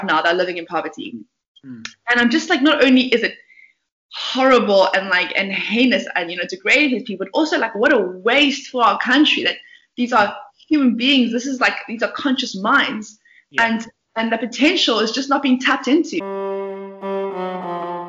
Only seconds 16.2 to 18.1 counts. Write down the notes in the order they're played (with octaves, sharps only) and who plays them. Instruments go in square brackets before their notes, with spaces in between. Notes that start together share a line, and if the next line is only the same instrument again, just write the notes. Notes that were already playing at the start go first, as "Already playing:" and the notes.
Already playing: [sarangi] G3
G3
F#3
F3